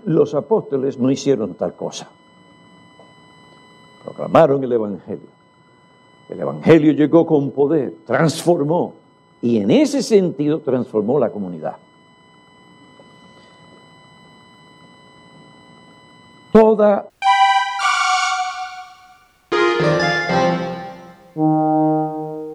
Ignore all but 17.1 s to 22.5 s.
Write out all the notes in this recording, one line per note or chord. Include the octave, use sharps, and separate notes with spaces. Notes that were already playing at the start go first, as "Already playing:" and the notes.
G5 B5
F#5 C#6 D6 F6
F4 G#4 A#4
F2 D#3 D5
F5 G#5 A6
C2 F3 C4
D#3